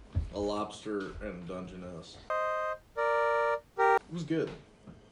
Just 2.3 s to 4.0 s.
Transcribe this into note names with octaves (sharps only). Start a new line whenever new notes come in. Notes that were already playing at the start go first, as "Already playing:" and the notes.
Already playing: C5 D#5
A#4 D5
G4 A#4